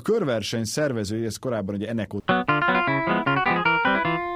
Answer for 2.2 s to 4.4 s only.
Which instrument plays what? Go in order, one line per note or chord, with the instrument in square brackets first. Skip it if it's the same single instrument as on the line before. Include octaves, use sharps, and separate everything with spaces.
[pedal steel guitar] F#3 B3
D3 F4
F4
F#3 B3
F4
C#3 E4
F3 G#3 B3
C#3 F4
F#4
F3 G#3 B3 G4
G#4
E3 A#4
G3 C4 B4
E4
E3 F4